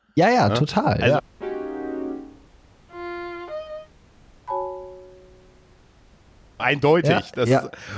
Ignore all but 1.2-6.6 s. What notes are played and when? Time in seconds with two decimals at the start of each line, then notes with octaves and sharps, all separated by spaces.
1.40 G#3 A#3 C#4 D#4 F#4 G4
2.92 F4
3.51 D#5
4.48 F#4 C#5 G#5 A5 B5